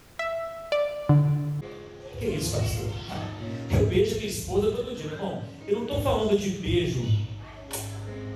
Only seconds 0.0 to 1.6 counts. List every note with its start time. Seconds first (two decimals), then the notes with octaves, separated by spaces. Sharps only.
0.19 E5
0.72 D5
1.09 D3